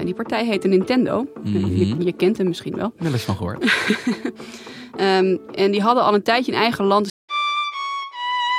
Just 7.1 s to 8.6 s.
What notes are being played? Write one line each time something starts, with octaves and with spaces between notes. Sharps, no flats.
D6
C#6
B5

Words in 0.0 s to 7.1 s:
die partij heette Nintendo. Mm -hmm. je, je, kent hem misschien wel. Wel eens van gehoord. um, en die hadden al een tijdje in eigen land een